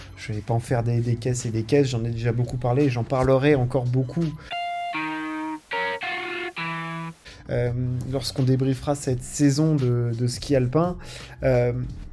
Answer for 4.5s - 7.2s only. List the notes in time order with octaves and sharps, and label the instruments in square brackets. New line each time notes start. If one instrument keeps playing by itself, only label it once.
[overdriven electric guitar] F5
D#3
C#4 A#4
F4 F#4
E3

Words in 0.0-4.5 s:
Je vais pas en faire des, caisses et des caisses, j'en ai déjà beaucoup parlé, j'en parlerai encore beaucoup